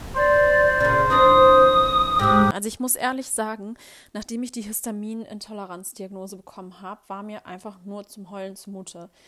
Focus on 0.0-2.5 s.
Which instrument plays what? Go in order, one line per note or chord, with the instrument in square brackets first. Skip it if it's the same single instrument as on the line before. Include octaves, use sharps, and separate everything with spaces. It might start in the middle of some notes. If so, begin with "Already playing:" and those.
[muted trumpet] C5 [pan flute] D5
[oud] A#2 C#3
[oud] E3 C4 D4 [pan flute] D#6
[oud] G#2 C3 G#3 [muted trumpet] G4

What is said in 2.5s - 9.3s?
Also ich muss ehrlich sagen, nachdem ich die Histaminintoleranzdiagnose bekommen habe, war mir einfach nur zum Heulen zumute.